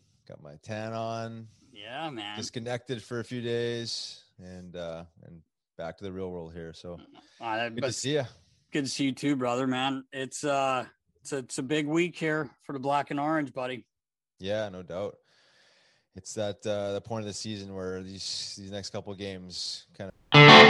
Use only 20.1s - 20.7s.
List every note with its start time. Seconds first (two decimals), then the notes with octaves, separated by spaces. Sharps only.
20.34 D3
20.48 A3 C4 F#4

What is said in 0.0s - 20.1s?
Got my tan on, Yeah, man. disconnected for a few days, and uh and back to the real world here. So Uh, good to see you. good to see you too, brother, man. It's uh it's a, it's a big week here for the black and orange, buddy. Yeah, no doubt. It's that uh, the point of the season where these these next couple games kind